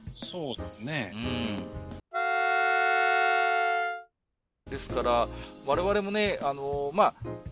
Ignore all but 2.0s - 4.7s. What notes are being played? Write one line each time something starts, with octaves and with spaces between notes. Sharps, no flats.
F#4 A4 F5